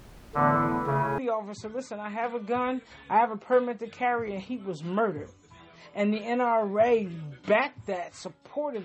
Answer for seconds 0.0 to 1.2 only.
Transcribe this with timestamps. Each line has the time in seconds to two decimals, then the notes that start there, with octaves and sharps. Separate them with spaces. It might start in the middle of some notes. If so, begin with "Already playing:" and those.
0.35 A2 D3 E3 B3 E4 B4
0.86 C#3 A3 E4 G#4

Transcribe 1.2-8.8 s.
the officer, listen, I have a gun, I have a permit to carry, and he was murdered. And the NRA backed that, supported